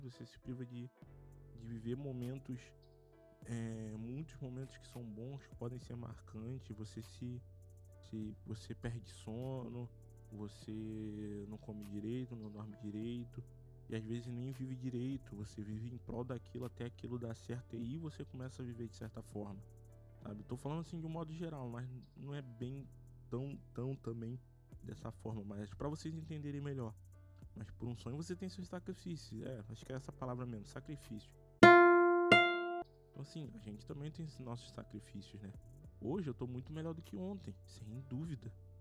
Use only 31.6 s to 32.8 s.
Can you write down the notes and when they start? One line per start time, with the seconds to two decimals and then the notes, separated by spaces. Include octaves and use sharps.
31.63 F4
32.32 F5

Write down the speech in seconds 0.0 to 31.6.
Você se priva de, de viver momentos. É, muitos momentos que são bons, que podem ser marcantes. Você se. se você perde sono. Você não come direito, não dorme direito e às vezes nem vive direito, você vive em prol daquilo até aquilo dar certo e aí você começa a viver de certa forma. Sabe? Tô falando assim de um modo geral, mas não é bem tão tão também dessa forma, mas para vocês entenderem melhor. Mas por um sonho você tem seus sacrifícios, é, acho que é essa palavra mesmo, sacrifício.